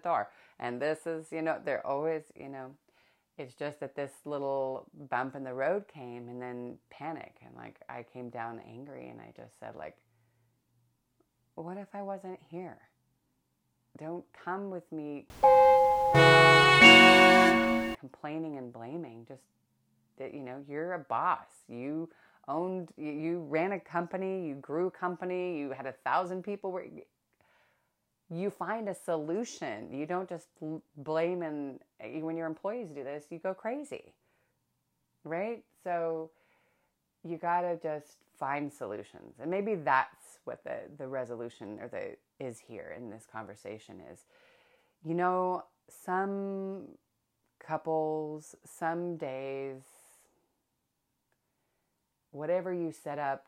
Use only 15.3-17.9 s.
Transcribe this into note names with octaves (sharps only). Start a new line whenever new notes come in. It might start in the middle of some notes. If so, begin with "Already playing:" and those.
C5 G#5
C#3 E3 F#4
F#3 A#3 E4 C#7 F7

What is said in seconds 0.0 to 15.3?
door, and this is, you know, they're always, you know, it's just that this little bump in the road came and then panic. And like I came down angry and I just said, like, what if I wasn't here? Don't come with me